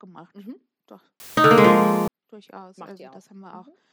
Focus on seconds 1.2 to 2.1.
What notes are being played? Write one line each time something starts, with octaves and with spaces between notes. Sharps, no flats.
D#4
D3
A#3
G#3
F3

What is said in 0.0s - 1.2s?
gemacht. Mhm. Doch,